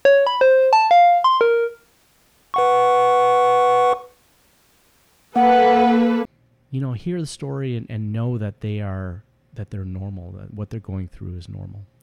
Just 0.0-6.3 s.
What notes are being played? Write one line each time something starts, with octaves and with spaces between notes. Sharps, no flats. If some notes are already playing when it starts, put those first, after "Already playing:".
C#5
B5
C5
A5
F5
C6
A#4
B4 F#5 C#6
A#3 A4 B4 F#5